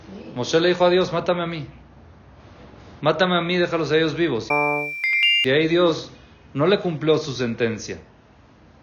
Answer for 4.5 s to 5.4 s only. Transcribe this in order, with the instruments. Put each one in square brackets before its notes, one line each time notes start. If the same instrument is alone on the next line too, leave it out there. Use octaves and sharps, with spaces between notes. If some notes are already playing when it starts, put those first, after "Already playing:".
Already playing: [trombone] D3 [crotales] D7
[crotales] C7
D7
F7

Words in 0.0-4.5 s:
Moshe le dijo a Dios, mátame a mí. Mátame a mí, déjalos a ellos vivos.